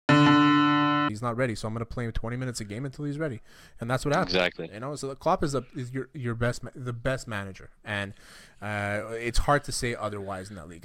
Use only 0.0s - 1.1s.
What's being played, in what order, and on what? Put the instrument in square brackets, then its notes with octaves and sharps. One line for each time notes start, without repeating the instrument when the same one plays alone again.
[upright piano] D3
D3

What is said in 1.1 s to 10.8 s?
He's not ready. So I'm going to play him 20 minutes a game until he's ready." And that's what happened. Exactly. You know, so Klopp is, a, is your your best ma- the best manager, and uh, it's hard to say otherwise in that league.